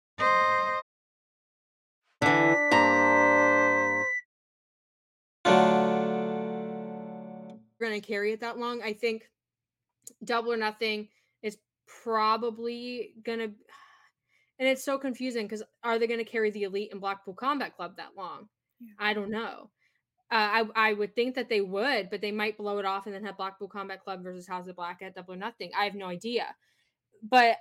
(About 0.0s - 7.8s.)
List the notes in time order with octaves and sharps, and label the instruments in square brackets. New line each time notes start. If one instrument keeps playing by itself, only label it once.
[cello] C5 D#5
[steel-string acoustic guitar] D3 E3 [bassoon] D4 [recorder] B6
[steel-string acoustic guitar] G2 A#3 A#5 [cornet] C5
[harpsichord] D3 F#3 A3 D4 F4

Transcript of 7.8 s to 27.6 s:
going to carry it that long. I think Double or Nothing is probably going to, and it's so confusing because are they going to carry the Elite and Blackpool Combat Club that long? Yeah. I don't know. Uh, I I would think that they would, but they might blow it off and then have Blackpool Combat Club versus House of Black at Double or Nothing. I have no idea, but